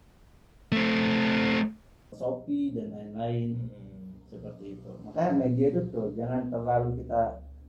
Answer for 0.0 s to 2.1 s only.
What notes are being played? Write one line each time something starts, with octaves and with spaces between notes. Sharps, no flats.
A3 C4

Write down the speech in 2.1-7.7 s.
Shopee dan lain-lain seperti itu. Makanya media itu tuh jangan terlalu kita